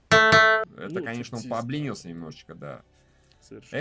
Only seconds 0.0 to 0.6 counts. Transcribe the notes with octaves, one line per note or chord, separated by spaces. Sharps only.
A3
A3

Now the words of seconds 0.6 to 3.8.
Это, ну, конечно, он пообленился немножечко, да. Совершенно.